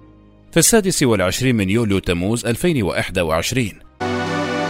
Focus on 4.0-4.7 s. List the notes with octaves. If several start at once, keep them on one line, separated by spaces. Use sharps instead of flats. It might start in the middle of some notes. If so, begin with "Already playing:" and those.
Already playing: G2 E3 B3 D4 F#4 F#5
D4 D5